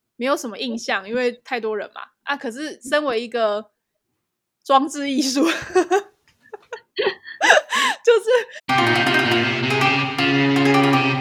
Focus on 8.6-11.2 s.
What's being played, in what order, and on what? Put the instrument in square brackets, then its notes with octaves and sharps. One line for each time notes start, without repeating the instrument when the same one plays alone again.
[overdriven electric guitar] C3 [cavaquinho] G4
[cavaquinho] F4
[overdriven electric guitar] A#2
[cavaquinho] D#4
[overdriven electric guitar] C3 [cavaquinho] F4
[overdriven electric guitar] C3 [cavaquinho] F4
[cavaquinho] D#4
F4
[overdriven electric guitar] A#2
[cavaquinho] F4
[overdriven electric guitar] C3
C3
[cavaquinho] G#4
[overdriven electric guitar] C#3 [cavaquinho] G4
[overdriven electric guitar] C#3 [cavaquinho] F4
[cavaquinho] F4
G#4
G4
F4
[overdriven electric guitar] C3 [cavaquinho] G4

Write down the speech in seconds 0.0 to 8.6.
没有什么印象，因为太多人嘛啊！可是身为一个装置艺术， 就是